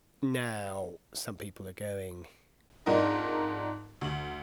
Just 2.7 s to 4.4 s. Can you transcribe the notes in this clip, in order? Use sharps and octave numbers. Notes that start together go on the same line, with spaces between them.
F2 G#2 D4 D#4 A#4 D#5
D2 F#7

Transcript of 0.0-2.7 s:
now some people are going,